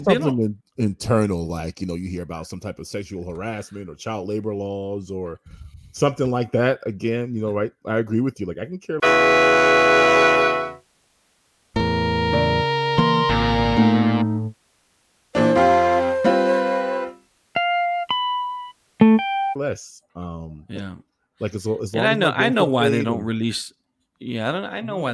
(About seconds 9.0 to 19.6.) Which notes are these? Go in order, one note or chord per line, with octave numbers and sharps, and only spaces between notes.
E2 C#3 F#4 B4 E5
E2 A2 A#4
C#3 E4 D5
E3 A#3 C6
G#1 A#2
A2 A3 D#4 F#5
A#2 E3 D4 C5
F2 F4 G4 F5
G3 C4 F4 B4
F5
B5
A3
G5